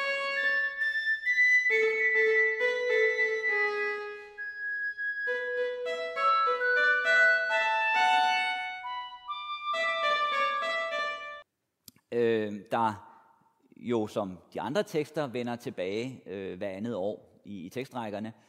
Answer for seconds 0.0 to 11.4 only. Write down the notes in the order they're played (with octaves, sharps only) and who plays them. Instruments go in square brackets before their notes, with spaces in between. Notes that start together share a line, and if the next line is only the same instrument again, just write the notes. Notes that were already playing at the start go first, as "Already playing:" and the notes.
Already playing: [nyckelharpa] C#5
[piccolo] A6
A6
B6
[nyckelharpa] A4 [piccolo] C#7
[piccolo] B6
[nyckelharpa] A4
[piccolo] B6
[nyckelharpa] B4 [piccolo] B6
[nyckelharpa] A4
A4
G#4
[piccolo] G#6
[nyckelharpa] B4
B4
E5
[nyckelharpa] C#5 [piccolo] E6
[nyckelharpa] B4
[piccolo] F#6
[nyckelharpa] D5
[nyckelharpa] E5 [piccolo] F#6
[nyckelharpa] E5 [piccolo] A5
[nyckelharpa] F#5
[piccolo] B5
D6
[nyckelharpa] E5
D5
C#5
E5
D5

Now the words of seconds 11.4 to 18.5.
øh, der jo som de andre tekster vender tilbage øh, hver andet år i, i tekstrækkerne.